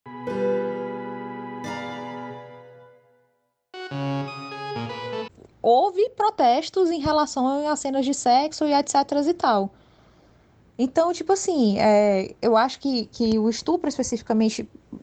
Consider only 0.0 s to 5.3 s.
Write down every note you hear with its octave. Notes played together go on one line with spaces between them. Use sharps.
B2 G#4 B5
G3 F4 B4
D5 F5 A#5
F#4
C#3
D#6
G#4
A#2
B4
A3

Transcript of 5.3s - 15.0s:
houve protestos em relação a cenas de sexo e etc e tal. Então, tipo assim, é, eu acho que, que o estupro especificamente